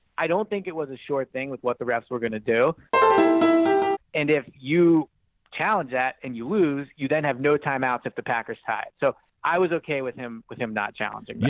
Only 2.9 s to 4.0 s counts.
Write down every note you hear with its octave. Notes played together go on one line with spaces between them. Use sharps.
C5
A4
G4
E4
E4
G4
G4